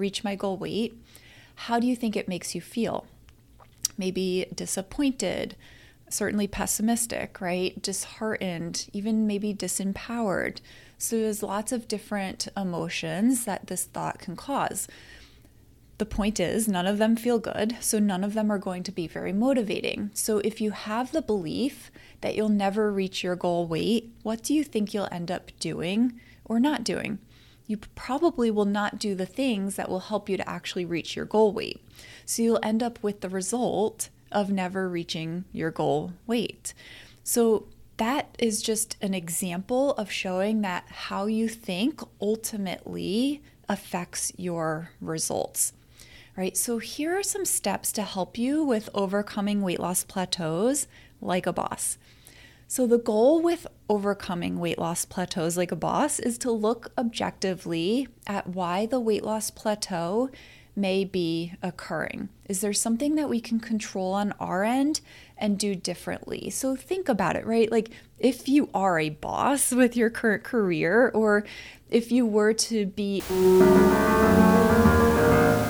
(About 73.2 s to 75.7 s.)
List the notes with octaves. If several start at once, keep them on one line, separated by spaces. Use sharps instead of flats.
F#3
F#3
C#2
C#2
A3
A3
F#2
A3
A#3
D#2
D#2
A#3
A1
A1